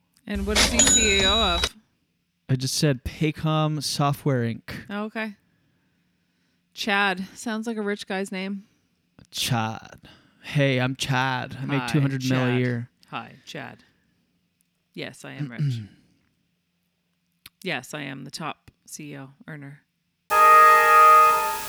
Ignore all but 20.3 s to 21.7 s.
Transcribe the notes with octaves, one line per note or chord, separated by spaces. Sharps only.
G#4 A#4 D#5 G#5 A5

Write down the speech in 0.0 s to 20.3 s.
And what is he CEO of? I just said Paycom Software Inc. Oh, okay. Chad sounds like a rich guy's name. Chad. Hey, I'm Chad. I make Hi, two hundred mil a Chad. year. Hi, Chad. Yes, I am rich. yes, I am the top CEO earner.